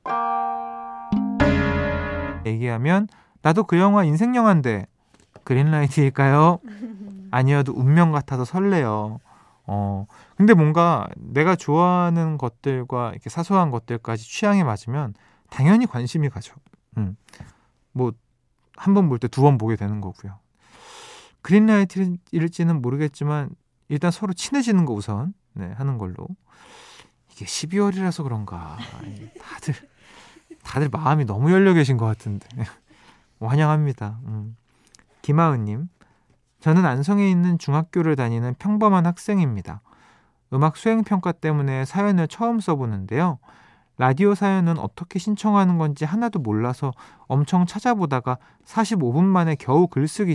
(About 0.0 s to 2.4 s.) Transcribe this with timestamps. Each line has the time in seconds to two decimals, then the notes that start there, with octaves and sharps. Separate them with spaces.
0.06 A#3 G5 C6
1.12 G#3 C4
1.40 F1 E2 C#3 G3 G#3 D4